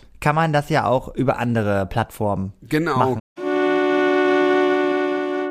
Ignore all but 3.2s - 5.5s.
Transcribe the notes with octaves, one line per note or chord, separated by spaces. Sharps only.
D4 F#4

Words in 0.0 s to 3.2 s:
kann man das ja auch über andere Plattformen. Genau, machen.